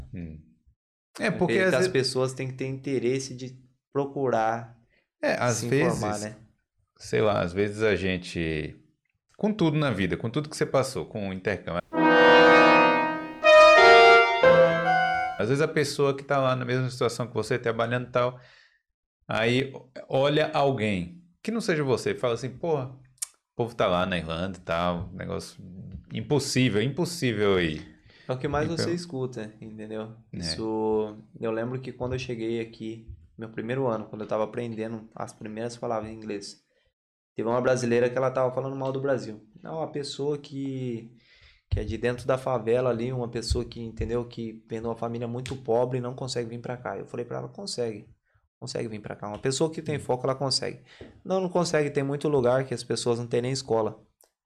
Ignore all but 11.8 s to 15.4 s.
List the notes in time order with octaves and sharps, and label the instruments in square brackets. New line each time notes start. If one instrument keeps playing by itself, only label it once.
[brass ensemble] C3 E3 F3 B3 D4 D#4
E4 D#5
F#4 G4 A#4 F5
[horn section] E3 [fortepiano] C5
[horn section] F5 F#5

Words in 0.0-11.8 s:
Hum. É porque as vezes... pessoas têm que ter interesse de procurar é, às se vezes, informar, né? Sei lá, às vezes a gente. Com tudo na vida, com tudo que você passou, com o intercâmbio.